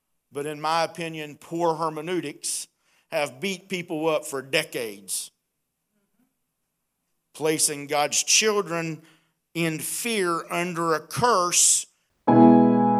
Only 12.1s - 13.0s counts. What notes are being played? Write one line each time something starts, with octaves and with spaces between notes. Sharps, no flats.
B2 G#3 B3 E4 G#5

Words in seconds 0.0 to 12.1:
but in my opinion, poor hermeneutics have beat people up for decades, placing God's children in fear under a curse